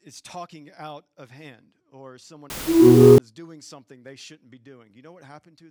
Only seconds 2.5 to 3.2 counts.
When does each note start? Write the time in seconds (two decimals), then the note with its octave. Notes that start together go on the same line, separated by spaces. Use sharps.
2.68 E4
2.81 B2 F#4
2.95 G#4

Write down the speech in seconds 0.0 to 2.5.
is talking out of hand or someone